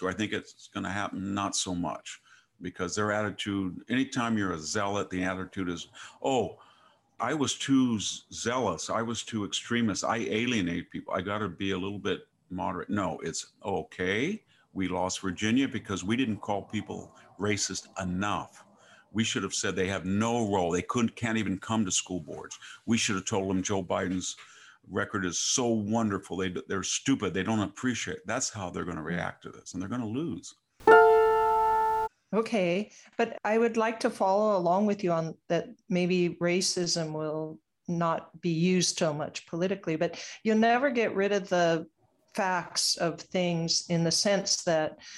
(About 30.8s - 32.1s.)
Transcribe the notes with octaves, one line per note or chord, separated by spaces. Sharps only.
A4 F5